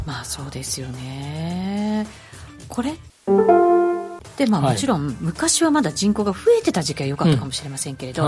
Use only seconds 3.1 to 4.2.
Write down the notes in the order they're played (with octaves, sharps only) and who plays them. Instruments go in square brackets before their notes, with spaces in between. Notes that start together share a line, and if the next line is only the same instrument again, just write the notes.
[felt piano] G3
A4
F4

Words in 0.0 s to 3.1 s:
まあそうですよね。これっ